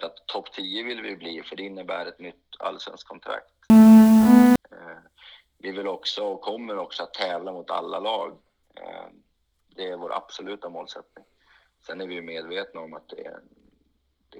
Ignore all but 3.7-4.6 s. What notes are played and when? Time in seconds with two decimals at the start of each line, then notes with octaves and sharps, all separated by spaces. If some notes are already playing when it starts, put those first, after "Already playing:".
Already playing: A3
4.25 B3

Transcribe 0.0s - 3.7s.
att topp 10 vill vi bli, för det innebär ett nytt allsvenskt kontrakt.